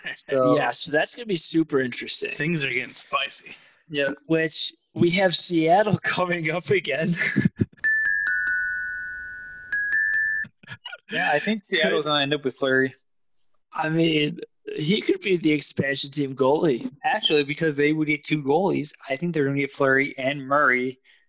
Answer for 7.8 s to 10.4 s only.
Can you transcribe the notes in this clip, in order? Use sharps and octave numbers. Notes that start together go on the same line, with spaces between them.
A6
G#6
F#6
F#6
G#6
A6
A6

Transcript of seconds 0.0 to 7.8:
So, yeah. So that's gonna be super interesting. Things are getting spicy. yeah, Which we have Seattle coming up again.